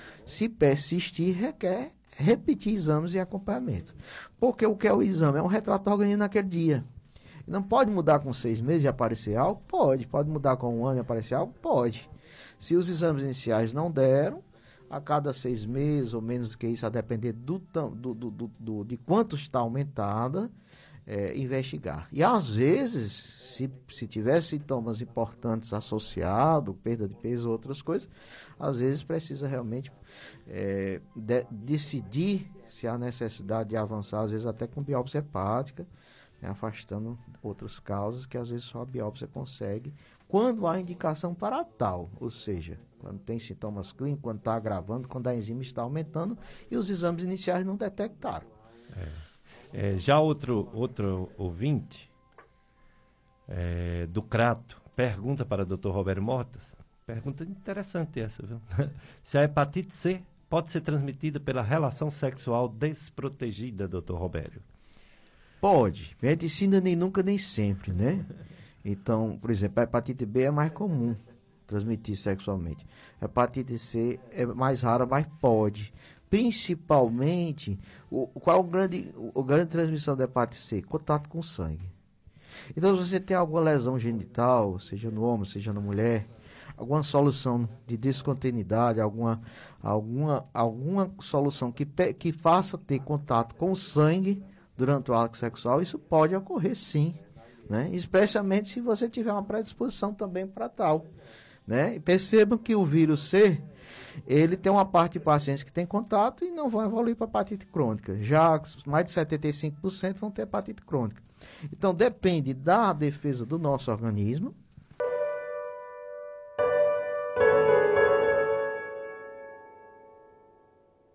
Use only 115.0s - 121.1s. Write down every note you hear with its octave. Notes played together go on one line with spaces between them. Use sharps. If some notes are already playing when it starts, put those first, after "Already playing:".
Already playing: B4 D5
B4 D5
B4
A4 C#5
G#4 B4
A4 C#5
A4 C#5